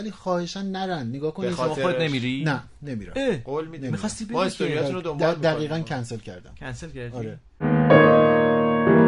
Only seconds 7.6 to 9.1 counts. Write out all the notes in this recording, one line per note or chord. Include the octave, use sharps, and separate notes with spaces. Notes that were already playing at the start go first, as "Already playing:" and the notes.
Already playing: D#2 D#3 G#3 B3
A#2 A#3 D#4 C#5
E3 G3 A#3